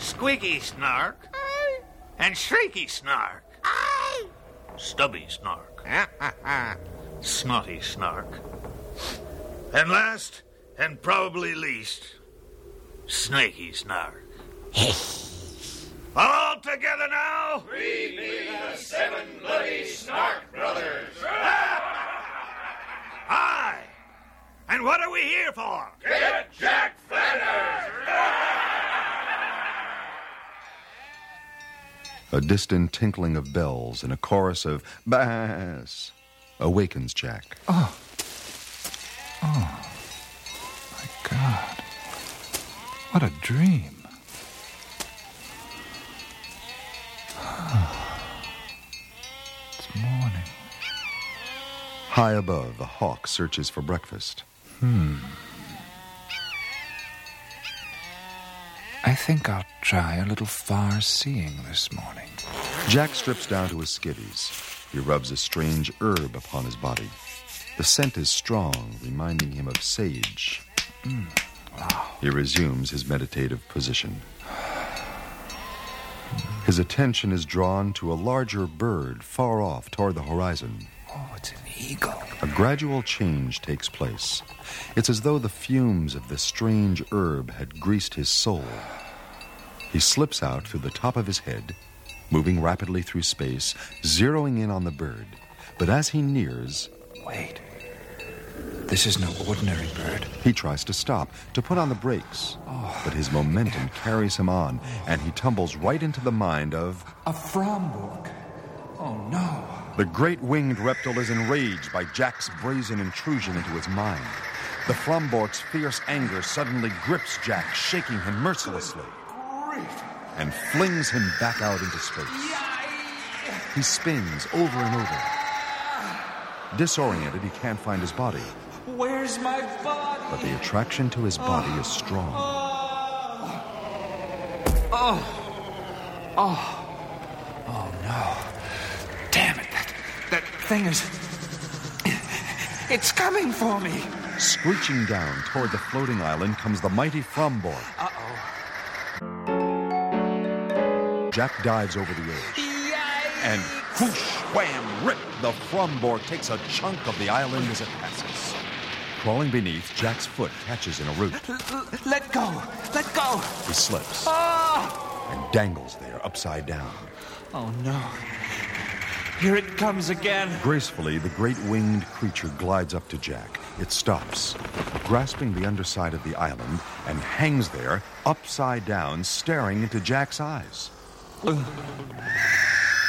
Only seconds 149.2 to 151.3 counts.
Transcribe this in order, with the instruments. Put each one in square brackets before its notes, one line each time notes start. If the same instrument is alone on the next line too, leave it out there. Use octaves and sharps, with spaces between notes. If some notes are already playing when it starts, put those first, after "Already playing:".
Already playing: [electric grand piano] F2 F3 A3
[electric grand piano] F#3 C#4 F4 A4 [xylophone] A5
[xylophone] A5
G#5
F#5
[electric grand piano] F#3 A3 D4
[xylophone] D5
D5
[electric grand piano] G#3 D4 G#4 B4 [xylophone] C#5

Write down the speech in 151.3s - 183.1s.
Jack dives over the edge. And whoosh, wham, rip, the Fromborg takes a chunk of the island as it passes. Crawling beneath, Jack's foot catches in a root. Let go. Let go. He slips Ah. and dangles there upside down. Oh, no. Here it comes again. Gracefully, the great winged creature glides up to Jack. It stops, grasping the underside of the island, and hangs there, upside down, staring into Jack's eyes.